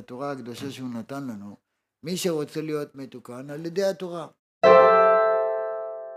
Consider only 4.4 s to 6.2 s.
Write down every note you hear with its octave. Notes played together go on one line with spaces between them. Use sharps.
G4 A4 C5 E5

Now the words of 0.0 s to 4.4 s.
התורה הקדושה שהוא נתן לנו. מי שרוצה להיות מתוקן על ידי התורה.